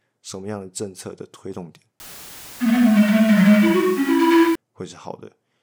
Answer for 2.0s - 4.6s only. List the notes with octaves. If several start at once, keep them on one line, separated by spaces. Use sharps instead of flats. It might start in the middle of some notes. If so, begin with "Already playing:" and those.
B3
A3
B3
A3
G#3
G#3
A3
G#3
F#3
G#3
E4
F#4
C#4
E4
E4
E4